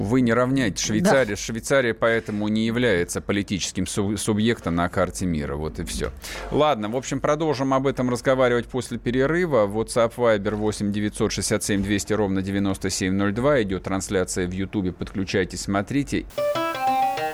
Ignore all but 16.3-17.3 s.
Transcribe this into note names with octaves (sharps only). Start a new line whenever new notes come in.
D5
E4
C4
C4
C#4
D#3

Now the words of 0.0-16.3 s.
вы не равняете Швейцария. Да. Швейцария поэтому не является политическим субъектом на карте мира. Вот и все. Ладно, в общем, продолжим об этом разговаривать после перерыва. WhatsApp Viber 8 967 200 ровно 9702. Идет трансляция в Ютубе. Подключайтесь, смотрите.